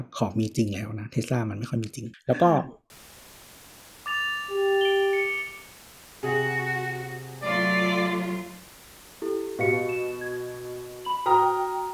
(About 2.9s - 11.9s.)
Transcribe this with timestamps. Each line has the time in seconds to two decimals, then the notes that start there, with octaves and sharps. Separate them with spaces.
4.06 D6 A6 F7
4.50 G4
4.81 D7 G7
5.13 C#7
6.23 C3 F#4 G#4
7.42 F#3 A3 F4 D5
9.22 E4 G4 A4
9.59 B2 G4 F5 C#7
9.89 E7
10.21 G#6
11.05 B5 F#7
11.26 F#4 G5 A#5 D#6 F6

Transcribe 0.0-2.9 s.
ของมีจริงแล้วนะเทสลามันไม่ค่อยมีจริง แล้วก็